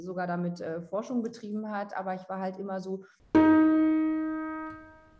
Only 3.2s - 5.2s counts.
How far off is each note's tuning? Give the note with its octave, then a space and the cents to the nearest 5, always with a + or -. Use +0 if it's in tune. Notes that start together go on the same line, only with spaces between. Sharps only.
D#4 +15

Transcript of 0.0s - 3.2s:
sogar damit äh, Forschung betrieben hat, aber ich war halt immer so